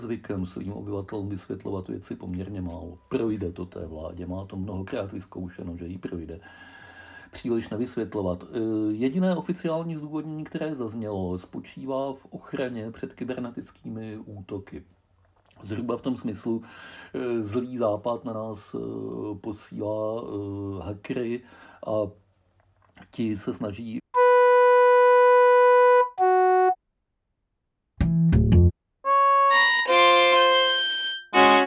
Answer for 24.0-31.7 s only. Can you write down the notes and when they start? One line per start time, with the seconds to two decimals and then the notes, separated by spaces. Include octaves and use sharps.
24.15 B4
26.19 F#4
28.01 E3
28.32 D1
28.52 F2
29.06 C#5
29.52 A#5 B5
29.89 F4 C5 D6
30.38 G6
31.34 G#3 C#4 F#4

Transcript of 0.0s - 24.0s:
zvykem svým obyvatelům vysvětlovat věci poměrně málo. Projde to té vládě, má to mnohokrát vyzkoušeno, že jí projde příliš nevysvětlovat. Eh, jediné oficiální zdůvodnění, které zaznělo, spočívá v ochraně před kybernetickými útoky. Zhruba v tom smyslu eh, zlý západ na nás eh, posílá eh, hackery a ti se snaží